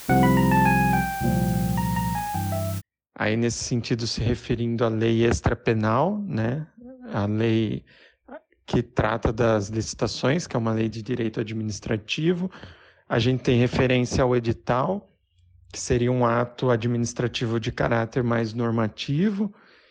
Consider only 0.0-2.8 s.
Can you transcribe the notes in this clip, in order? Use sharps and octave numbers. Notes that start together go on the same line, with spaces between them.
C2 C3 F3 F#5
B5
A#5
A5
G#5
G5
C2 A#2 F3
A#5
A#5
G#5
G2 E3 G5
E5